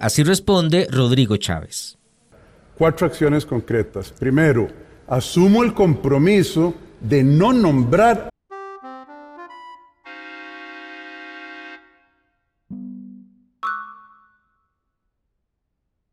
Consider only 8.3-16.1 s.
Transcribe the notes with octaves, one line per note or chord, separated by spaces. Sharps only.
G4
C4
D4
F4
B5
C#4 D#4 F#4 C5 F5
G3 B3
C#6 D6 E6 F#6